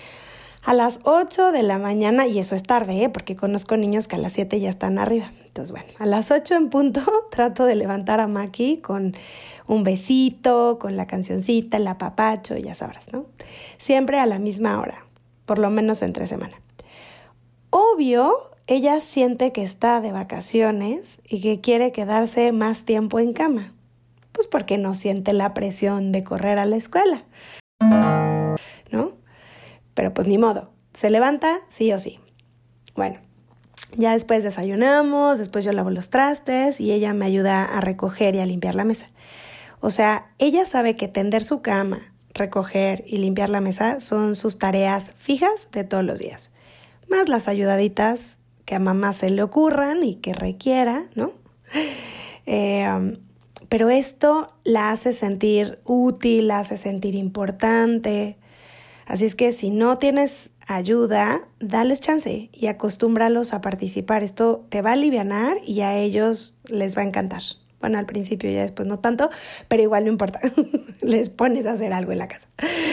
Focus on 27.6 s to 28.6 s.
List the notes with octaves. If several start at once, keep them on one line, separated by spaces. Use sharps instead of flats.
A3
G#2
D#3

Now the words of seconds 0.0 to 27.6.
a las 8 de la mañana, y eso es tarde, ¿eh? porque conozco niños que a las 7 ya están arriba. Entonces, bueno, a las 8 en punto trato de levantar a Maki con un besito, con la cancioncita, el apapacho, ya sabrás, ¿no? Siempre a la misma hora, por lo menos entre semana. Obvio, ella siente que está de vacaciones y que quiere quedarse más tiempo en cama. Pues porque no siente la presión de correr a la escuela,